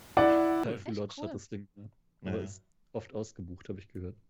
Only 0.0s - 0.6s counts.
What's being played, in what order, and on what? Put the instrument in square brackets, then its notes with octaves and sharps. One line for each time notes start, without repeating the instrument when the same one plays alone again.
[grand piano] E4 [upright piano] D5 F#5